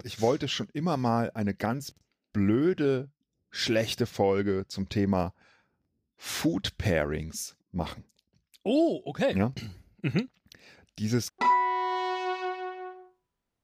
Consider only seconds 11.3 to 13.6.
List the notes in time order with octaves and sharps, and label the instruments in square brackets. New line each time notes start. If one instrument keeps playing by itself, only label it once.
[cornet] F#4 [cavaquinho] B5